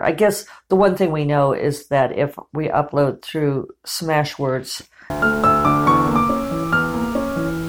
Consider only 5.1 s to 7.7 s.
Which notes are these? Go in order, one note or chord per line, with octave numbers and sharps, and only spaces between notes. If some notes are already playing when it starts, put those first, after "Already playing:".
Already playing: D2
A3 F6
D2 E6
D3 D6
E2 C#6
A#3
D6
C#4
E3
E2 F6
A#3
C#4
E3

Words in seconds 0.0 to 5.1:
I guess the one thing we know is that if we upload through Smashwords,